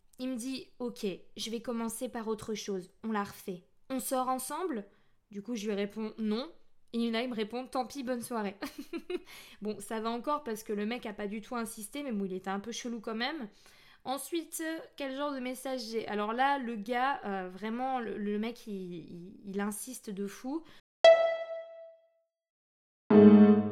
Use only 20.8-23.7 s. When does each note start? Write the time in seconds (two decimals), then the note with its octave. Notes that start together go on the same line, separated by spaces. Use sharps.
21.04 E5
23.10 G#2 G#3 A3